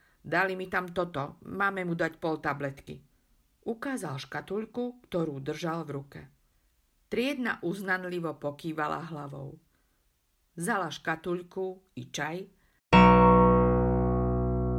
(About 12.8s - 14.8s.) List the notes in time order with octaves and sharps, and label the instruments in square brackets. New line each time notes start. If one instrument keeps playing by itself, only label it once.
[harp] B1 A#5 C#6 D7 E7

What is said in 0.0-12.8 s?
Dali mi tam toto, máme mu dať pol tabletky. Ukázal škatulku, ktorú držal v ruke. Triedna uznanlivo pokývala hlavou. Zala škatulku i čaj